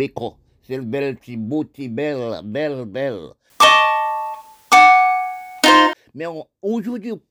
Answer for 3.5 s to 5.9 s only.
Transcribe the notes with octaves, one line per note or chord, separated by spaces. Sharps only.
D#5 A5 C#6 D6
F#5 G#5 D6
D#4 F4 C5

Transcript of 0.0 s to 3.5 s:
les corps. C'est belle, petit beau, petit belle, belle, belle.